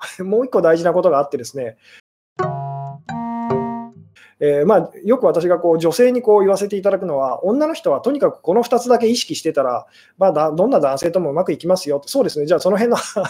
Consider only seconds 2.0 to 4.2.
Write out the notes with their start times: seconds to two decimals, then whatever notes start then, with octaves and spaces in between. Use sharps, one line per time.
2.39 C#3 F#4 D#5
3.09 A#3 G5
3.50 C3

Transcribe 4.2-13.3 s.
えー、まあ、よく私がこう女性にこう言わせていただくのは、女の人はとにかくこの2つだけ意識してたら、まあ、どんな男性ともうまくいきますよそうですね、じゃあその辺の